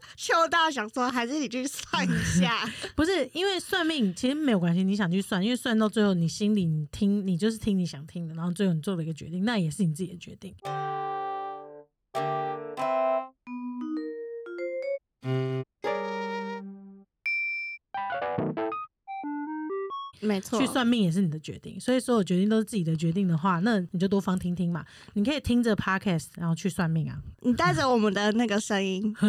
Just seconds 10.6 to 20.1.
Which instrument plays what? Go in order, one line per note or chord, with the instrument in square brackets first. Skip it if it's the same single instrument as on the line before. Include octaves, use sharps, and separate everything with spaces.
[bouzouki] D3 C5 [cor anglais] G4
[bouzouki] D3 A#3 E5 [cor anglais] G4
[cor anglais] C4 [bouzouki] E4 B4 E5
[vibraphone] B3
D#4
A#4
F4
C5
C#5
[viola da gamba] C3
[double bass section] G3 [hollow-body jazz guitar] G#4 C#5 D5 [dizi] A#4
[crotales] D7
[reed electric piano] G5 B5
C#5 F5 F#6
B4 D5 F#5 G#5
D#3 F#3 A3 B3
E4 A4 G5
D#6
[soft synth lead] G5
D4
D#4
G4
C#6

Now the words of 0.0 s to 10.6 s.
秋大想说，还是你去算一下。不是，因为算命其实没有关系，你想去算，因为算到最后，你心里你听，你就是听你想听的，然后最后你做了一个决定，那也是你自己的决定。